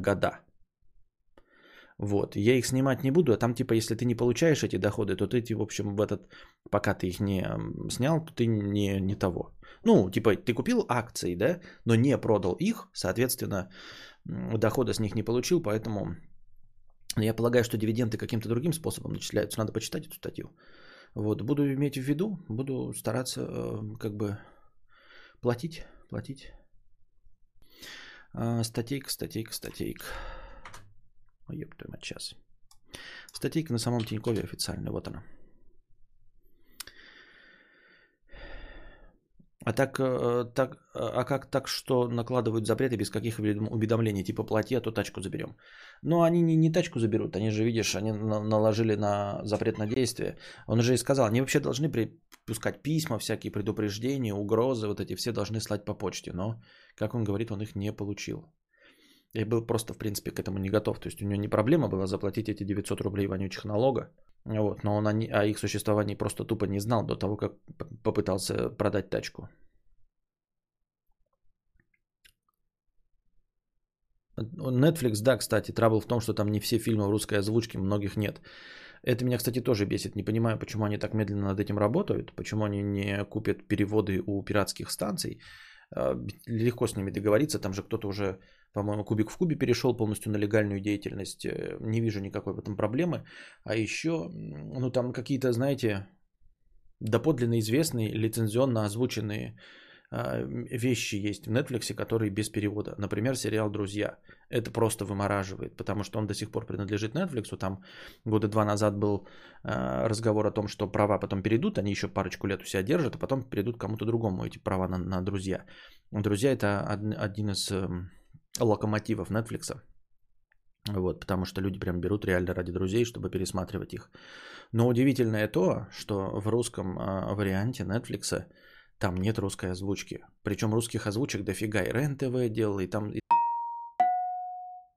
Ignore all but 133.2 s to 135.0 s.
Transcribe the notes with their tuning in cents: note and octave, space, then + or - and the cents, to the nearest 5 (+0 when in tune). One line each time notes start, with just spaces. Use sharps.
A#5 +15
F#5 -25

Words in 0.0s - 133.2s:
года. Вот, я их снимать не буду, а там типа, если ты не получаешь эти доходы, то ты, в общем, в этот, пока ты их не снял, то ты не, не того. Ну, типа, ты купил акции, да, но не продал их, соответственно, дохода с них не получил, поэтому я полагаю, что дивиденды каким-то другим способом начисляются. Надо почитать эту статью. Вот, буду иметь в виду, буду стараться э, как бы платить, платить. А, статейка, статейка, статейка. Ёб твою мать, сейчас. Статейка на самом Тинькове официальная, вот она. А так, э, так, а как так, что накладывают запреты без каких уведомлений, типа плати, а то тачку заберем? Но они не, не тачку заберут, они же, видишь, они наложили на запрет на действие. Он же и сказал, они вообще должны пускать письма, всякие предупреждения, угрозы, вот эти все должны слать по почте. Но, как он говорит, он их не получил. Я был просто, в принципе, к этому не готов. То есть у него не проблема была заплатить эти 900 рублей вонючих налога. Вот, но он о, о их существовании просто тупо не знал до того, как попытался продать тачку. Netflix, да, кстати, трабл в том, что там не все фильмы в русской озвучке, многих нет. Это меня, кстати, тоже бесит. Не понимаю, почему они так медленно над этим работают, почему они не купят переводы у пиратских станций. А, легко с ними договориться. Там же кто-то уже, по-моему, кубик в кубе перешел полностью на легальную деятельность. Э, не вижу никакой в этом проблемы. А еще, ну там какие-то, знаете, доподлинно известные, лицензионно озвученные вещи есть в Netflix, которые без перевода. Например, сериал «Друзья». Это просто вымораживает, потому что он до сих пор принадлежит Netflix. Там года два назад был а, разговор о том, что права потом перейдут, они еще парочку лет у себя держат, а потом перейдут кому-то другому эти права на, на «Друзья». «Друзья»— это один из эм, локомотивов Netflix. Вот, потому что люди прям берут реально ради друзей, чтобы пересматривать их. Но удивительное то, что в русском э, варианте Netflix там нет русской озвучки. Причем русских озвучек дофига. И РЕН-ТВ делал, и там и